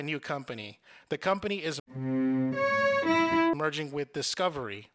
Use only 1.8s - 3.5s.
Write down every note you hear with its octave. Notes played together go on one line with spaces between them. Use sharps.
C3
C#5
E4